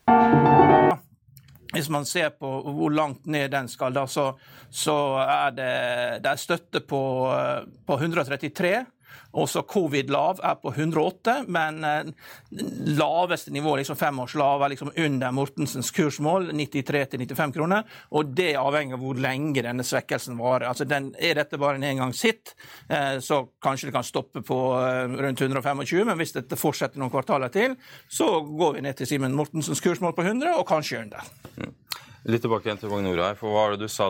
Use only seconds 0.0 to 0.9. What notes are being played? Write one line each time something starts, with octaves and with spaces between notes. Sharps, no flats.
A#3 F#5 A5
D3
A5
G5
F#4 F#5
D#5 G5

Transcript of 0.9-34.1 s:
da hvis man ser på hvor langt ned den skal, da, så, så er det, det er støtte på, på 133. Også covid-lav er på 108, men eh, laveste nivå, liksom femårslav, er liksom under Mortensens kursmål, 93-95 kroner. Og det avhenger av hvor lenge denne svekkelsen varer. Altså den, er dette bare en engangshit, eh, så kanskje det kan stoppe på eh, rundt 125, men hvis dette fortsetter noen kvartaler til, så går vi ned til Simen Mortensens kursmål på 100, og kanskje under. Mm. Litt tilbake igjen til Magnora. for Hva var det du sa